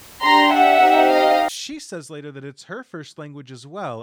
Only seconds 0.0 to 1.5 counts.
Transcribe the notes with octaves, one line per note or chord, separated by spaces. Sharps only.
D4 G4 A#5 C6
E5 F#5
C4 D#4 G4
D#5 F5